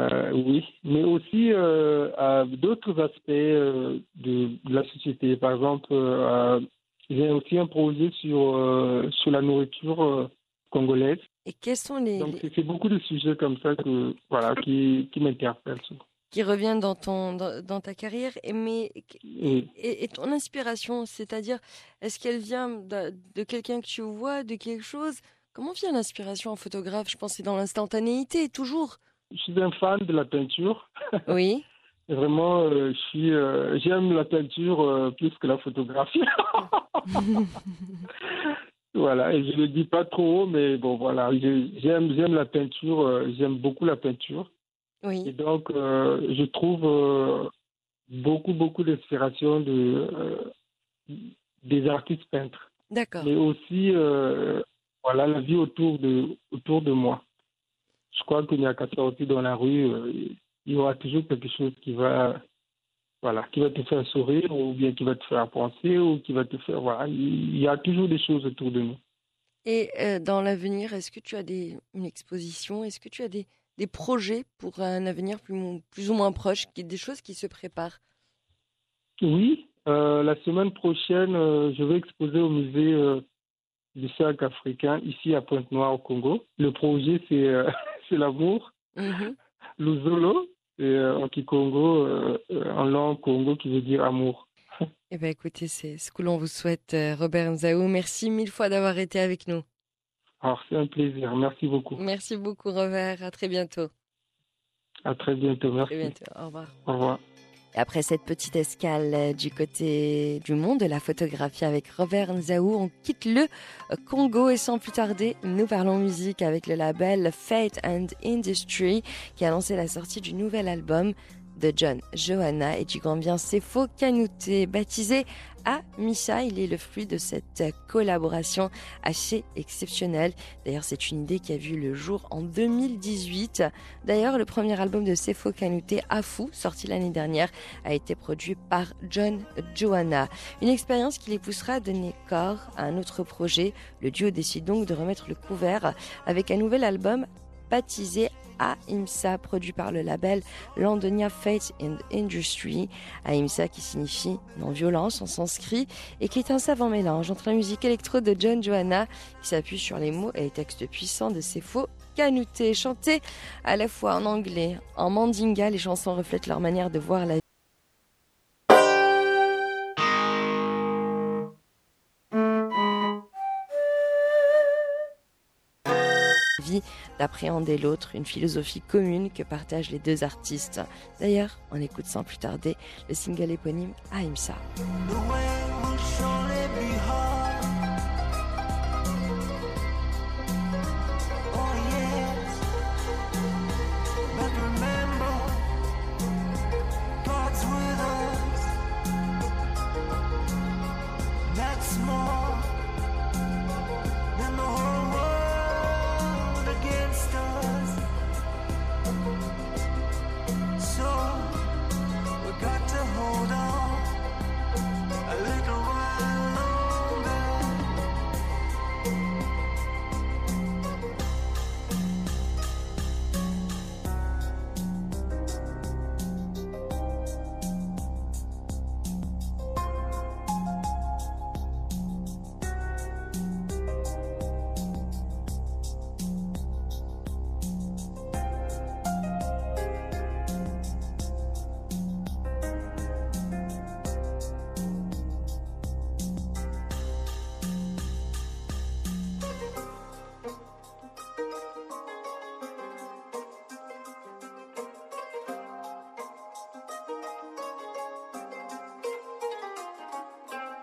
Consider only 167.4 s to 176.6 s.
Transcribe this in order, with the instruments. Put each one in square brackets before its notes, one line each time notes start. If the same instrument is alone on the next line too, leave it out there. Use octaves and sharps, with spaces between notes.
[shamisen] D3 D#5 F#5 [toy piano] F4 C5 C6 [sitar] G4 [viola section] G5
[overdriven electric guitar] D#3 G#3
[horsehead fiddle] A3
G#3 B5
[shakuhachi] G5
D5
[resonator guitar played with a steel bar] C#3 F3 B3 [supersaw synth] G6 A#6